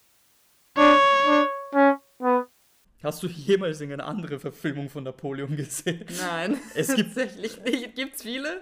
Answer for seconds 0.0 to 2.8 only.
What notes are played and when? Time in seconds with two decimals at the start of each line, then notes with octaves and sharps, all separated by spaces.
0.78 D4 C#5
1.26 D4
1.75 C#4
2.23 B3